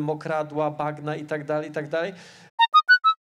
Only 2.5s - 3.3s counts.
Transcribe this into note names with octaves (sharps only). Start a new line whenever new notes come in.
A#5
D#6
F#6
E6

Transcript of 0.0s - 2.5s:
mokradła, bagna i tak dalej, i tak. E,